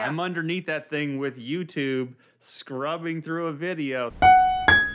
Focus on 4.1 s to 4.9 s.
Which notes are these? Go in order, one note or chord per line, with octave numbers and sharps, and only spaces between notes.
F#5
G#6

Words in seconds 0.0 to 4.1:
I'm underneath that thing with YouTube, scrubbing through a video.